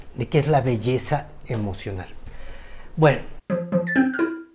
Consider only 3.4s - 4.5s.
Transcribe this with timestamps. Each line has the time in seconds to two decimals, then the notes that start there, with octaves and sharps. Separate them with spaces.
3.50 F3
3.72 F3
3.87 A6
3.95 C4 G6
4.14 F6
4.19 E4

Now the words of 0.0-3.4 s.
de que es la belleza emocional. Bueno,